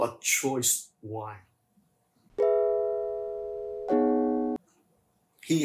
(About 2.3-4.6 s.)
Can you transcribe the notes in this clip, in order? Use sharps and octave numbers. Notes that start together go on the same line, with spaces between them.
G#4 B4 E5
B3 D#4 G#4 C#5 F#5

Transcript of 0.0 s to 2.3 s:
a choice wine.